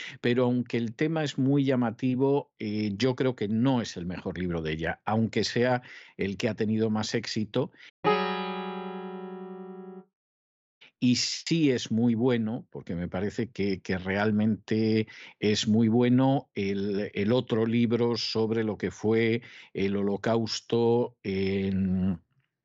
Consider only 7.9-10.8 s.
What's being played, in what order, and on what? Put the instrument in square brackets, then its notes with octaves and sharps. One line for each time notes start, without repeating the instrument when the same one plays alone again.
[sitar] F#3 G3 G#4